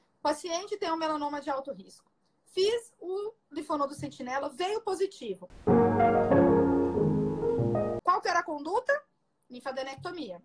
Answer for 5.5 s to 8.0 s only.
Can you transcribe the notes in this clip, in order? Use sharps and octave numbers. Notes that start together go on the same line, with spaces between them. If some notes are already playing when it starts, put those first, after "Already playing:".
G#2 F#3 A#3 G#4
F5
D#5
F#2 F3 G#3 C#5
A#4
F2 D#3 G#3
A#4
A#2 G#3
D#5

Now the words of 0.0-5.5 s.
O paciente tem um melanoma de alto risco. Fiz o linfonodo sentinela, veio positivo.